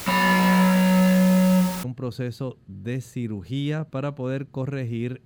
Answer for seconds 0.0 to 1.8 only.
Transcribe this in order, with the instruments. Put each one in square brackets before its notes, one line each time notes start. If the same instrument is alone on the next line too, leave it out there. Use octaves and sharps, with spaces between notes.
[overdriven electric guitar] F#3 B5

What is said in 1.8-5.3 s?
un proceso de cirugía para poder corregir